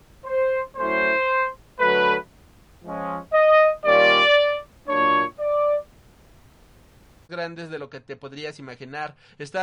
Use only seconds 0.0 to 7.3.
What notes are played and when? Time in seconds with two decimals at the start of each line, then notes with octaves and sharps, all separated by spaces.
0.26 C5
0.77 A2 F#3 A3 C#4 E4 C5
1.80 D3 F#3 A3 B4
2.83 F3 G#3 C#4
3.34 D#5
3.85 D#3 G3 A#3 C#4 F4 D5
4.88 A#2 F#3 A#3 D4 C#5
5.40 D5